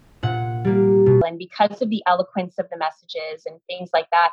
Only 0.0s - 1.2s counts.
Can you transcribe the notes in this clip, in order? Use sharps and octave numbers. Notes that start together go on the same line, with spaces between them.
A#2 F#5
G3 A#3
B2